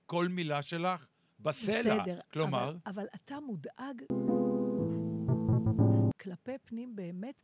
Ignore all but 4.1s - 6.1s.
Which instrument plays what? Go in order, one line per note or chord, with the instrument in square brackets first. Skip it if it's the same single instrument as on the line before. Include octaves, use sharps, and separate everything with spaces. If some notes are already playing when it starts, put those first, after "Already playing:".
Already playing: [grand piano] C3 G#3 B3 F4
C3 G#3 B3 F4
A2 E3 A3
[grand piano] A2 E3 A3 [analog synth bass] C3
[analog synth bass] A2
B2
A2
[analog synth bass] A2 [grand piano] C3 F3 G#3 D4